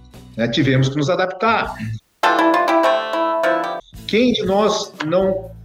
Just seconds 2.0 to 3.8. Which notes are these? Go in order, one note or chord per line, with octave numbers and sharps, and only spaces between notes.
E3 G3 D4 F4 A4
E4
F4
E4 G4
D3 A3 C4
E4
D3 F3 B3 E4
G4